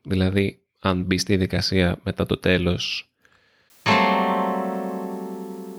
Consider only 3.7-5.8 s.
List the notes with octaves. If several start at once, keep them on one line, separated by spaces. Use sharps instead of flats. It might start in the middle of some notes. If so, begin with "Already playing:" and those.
F#3 G3 A3 A#3 C4 C5